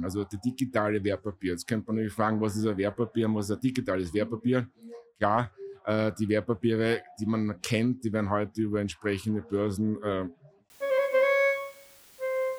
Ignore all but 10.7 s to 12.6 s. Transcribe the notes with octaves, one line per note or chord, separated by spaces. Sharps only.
C#5
C5
C#5
C5
C#5
C5